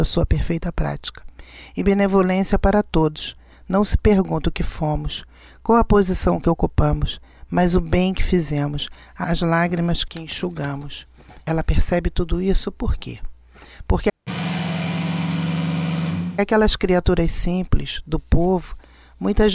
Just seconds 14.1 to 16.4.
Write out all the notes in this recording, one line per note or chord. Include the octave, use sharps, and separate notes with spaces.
F#2 E3